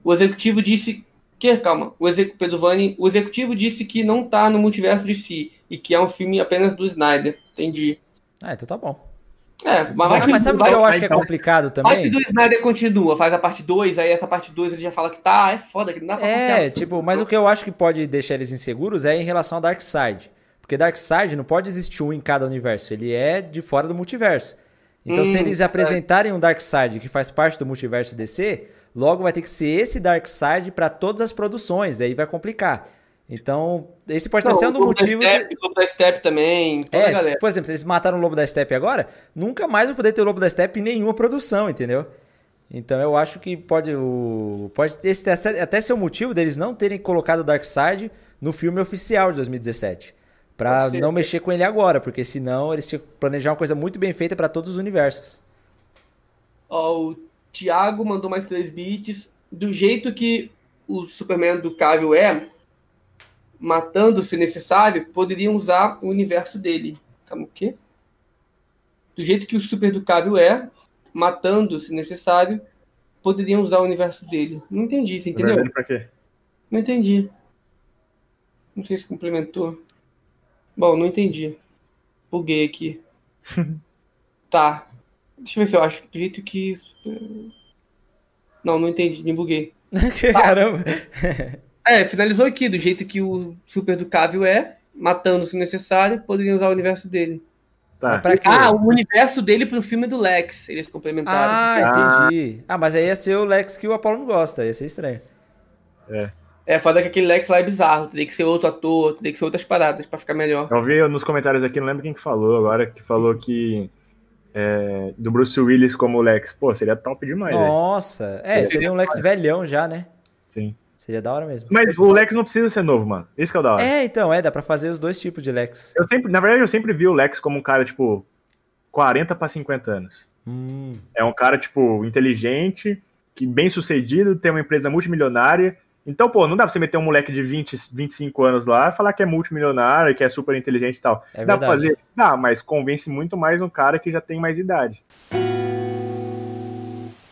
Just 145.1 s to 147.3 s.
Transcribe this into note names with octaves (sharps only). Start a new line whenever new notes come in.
A2 B3 F4 F#4